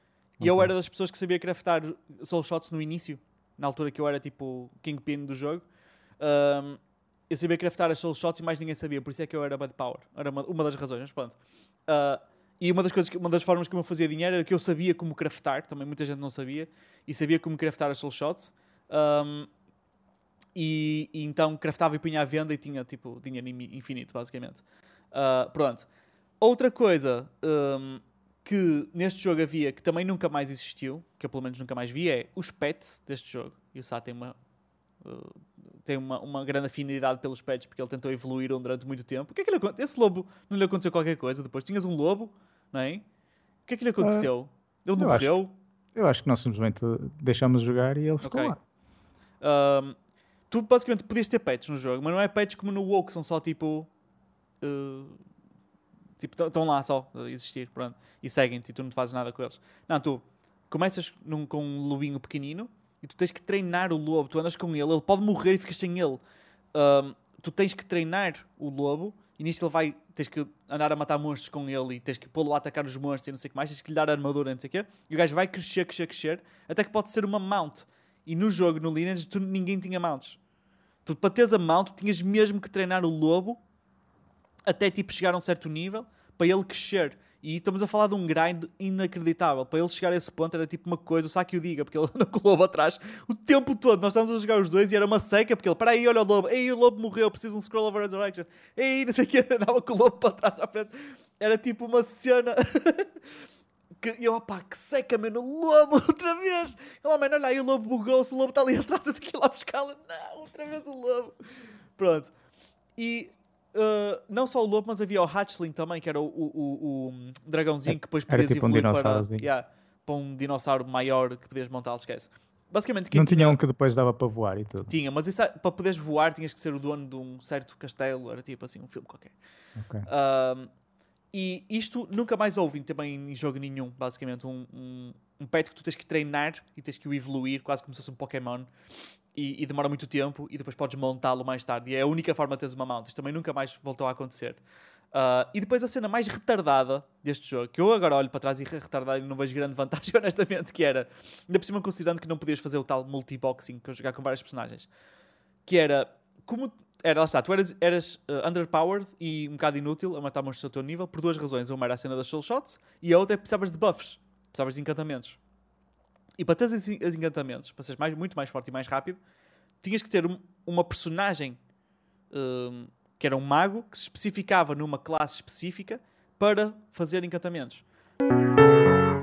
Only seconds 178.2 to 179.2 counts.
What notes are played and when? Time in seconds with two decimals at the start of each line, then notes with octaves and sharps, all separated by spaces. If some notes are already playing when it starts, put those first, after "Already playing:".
Already playing: C#4 B4
178.30 B2
178.58 C#3 A4
178.86 F#2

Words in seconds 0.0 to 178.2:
E eu era das pessoas que sabia craftar soul shots no início, na altura que eu era tipo kingpin do jogo. Um, eu sabia craftar as soul shots e mais ninguém sabia, por isso é que eu era bad power. Era uma, uma das razões, mas pronto. Uh, e uma das, coisas, uma das formas como eu fazia dinheiro era que eu sabia como craftar, também muita gente não sabia, e sabia como craftar as soul shots. Um, e, e, então craftava e punha à venda e tinha tipo dinheiro infinito, basicamente. Uh, pronto. Outra coisa um, que neste jogo havia que também nunca mais existiu, que eu pelo menos nunca mais vi, é os pets deste jogo. E o Sá tem uma. Uh, tem uma, uma grande afinidade pelos pets porque ele tentou evoluir um durante muito tempo. O que é que lhe aconteceu? Esse lobo não lhe aconteceu qualquer coisa depois? Tinhas um lobo não é? O que é que lhe aconteceu? Uh, ele morreu? Acho, eu acho que nós simplesmente deixamos jogar e ele ficou okay. lá. Um, tu basicamente podias ter pets no jogo, mas não é pets como no WoW, que são só tipo. Uh, tipo, estão lá só a existir, pronto, e seguem-te e tu não fazes nada com eles. Não, tu começas num, com um lobinho pequenino e tu tens que treinar o lobo, tu andas com ele, ele pode morrer e ficas sem ele. Um, tu tens que treinar o lobo e nisso ele vai, tens que andar a matar monstros com ele e tens que pô-lo a atacar os monstros e não sei o que mais, tens que lhe dar armadura não sei o quê. E o gajo vai crescer, crescer, crescer, até que pode ser uma mount. E no jogo, no Lineage, tu, ninguém tinha mounts. Tu, para teres a mount, tinhas mesmo que treinar o lobo até tipo chegar a um certo nível para ele crescer. E estamos a falar de um grind inacreditável. Para ele chegar a esse ponto era tipo uma coisa, o Saki o diga, porque ele anda com o lobo atrás o tempo todo. Nós estávamos a jogar os dois e era uma seca, porque ele, para aí, olha o lobo, ei, o lobo morreu, preciso de um scroll of resurrection. Ei, não sei o que, andava com o lobo para trás à frente. Era tipo uma cena. que eu, opá, que seca, mano, lobo, outra vez. Ele, mano, olha aí, o lobo bugou-se, o lobo está ali atrás, eu tenho que ir lá buscá-lo. Não, outra vez o lobo. Pronto. E Uh, não só o lobo, mas havia o Hatchling também, que era o, o, o, o dragãozinho que depois podias tipo evoluir um para, yeah, para um dinossauro maior que podias montá-lo, esquece. Basicamente, não tinha um que depois dava para voar e tudo. Tinha, mas isso, é, para poderes voar tinhas que ser o dono de um certo castelo, era tipo assim, um filme qualquer. Okay. Uh, e isto nunca mais houve também em jogo nenhum, basicamente. Um, um, um pet que tu tens que treinar e tens que o evoluir, quase como se fosse um Pokémon e, e, demora muito tempo e depois podes montá-lo mais tarde. E é a única forma de teres uma mount. Isto também nunca mais voltou a acontecer. Uh, e depois a cena mais retardada deste jogo, que eu agora olho para trás e retardada e não vejo grande vantagem, honestamente, que era, ainda por cima considerando que não podias fazer o tal multiboxing, que eu jogar com vários personagens, que era, como, era, lá está, tu eras, eras uh, underpowered e um bocado inútil a matar monstros ao teu nível, por duas razões. Uma era a cena das soul shots e a outra é que precisavas de buffs, precisavas de encantamentos. E para ter os encantamentos, para seres mais, muito mais forte e mais rápido, tinhas que ter um, uma personagem um, que era um mago que se especificava numa classe específica para fazer encantamentos.